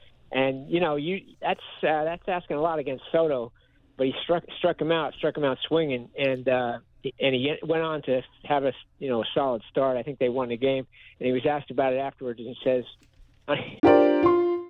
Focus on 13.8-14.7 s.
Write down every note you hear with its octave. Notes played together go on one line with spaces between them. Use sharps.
D4 F4 G4 A#4 C5 D5
F4 C6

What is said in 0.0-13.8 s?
and you know you that's uh, that's asking a lot against Soto, but he struck struck him out, struck him out swinging, and uh, and he went on to have a you know a solid start. I think they won the game, and he was asked about it afterwards, and he says.